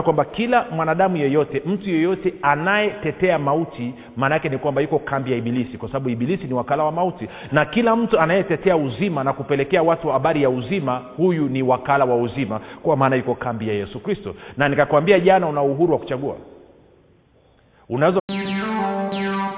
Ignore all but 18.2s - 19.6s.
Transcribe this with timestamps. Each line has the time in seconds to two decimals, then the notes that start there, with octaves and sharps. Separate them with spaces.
18.29 G3
18.45 G3
18.62 A3
18.79 G3
19.12 G3